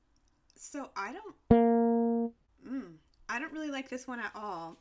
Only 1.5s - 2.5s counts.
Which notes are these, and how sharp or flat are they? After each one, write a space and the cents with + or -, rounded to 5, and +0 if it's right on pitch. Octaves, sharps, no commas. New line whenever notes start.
A#3 -5